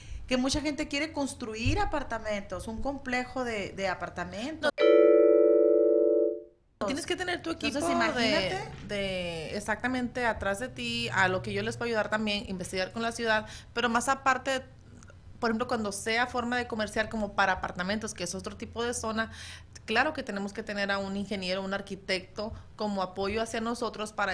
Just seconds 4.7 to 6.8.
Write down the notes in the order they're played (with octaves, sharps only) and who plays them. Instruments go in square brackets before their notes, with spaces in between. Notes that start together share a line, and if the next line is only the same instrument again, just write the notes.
[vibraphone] E4 F4 A4 B4 C#5 D5